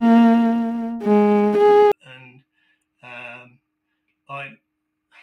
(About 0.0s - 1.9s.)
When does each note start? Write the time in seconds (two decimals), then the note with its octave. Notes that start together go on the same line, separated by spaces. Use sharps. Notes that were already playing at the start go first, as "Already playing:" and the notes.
Already playing: A#3
1.03 G#3
1.58 G#4